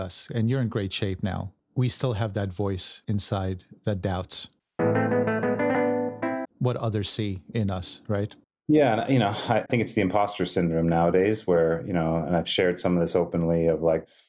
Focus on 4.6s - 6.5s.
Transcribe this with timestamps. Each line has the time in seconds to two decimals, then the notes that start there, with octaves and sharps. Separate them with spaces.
4.79 A2 E3 G#3 B3
4.95 A3 C4
5.11 G#3 B3
5.27 A3
5.43 G#3 B3
5.59 B3 D4
5.70 C4
5.75 B3 D4
6.22 C4 E4